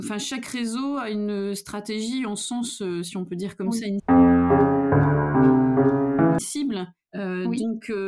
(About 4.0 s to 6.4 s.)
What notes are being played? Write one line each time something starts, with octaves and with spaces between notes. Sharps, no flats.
F2
C#3
D2
C3
C#3
E3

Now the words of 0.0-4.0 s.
Enfin, chaque réseau a une stratégie en sens, si on peut dire comme ça, une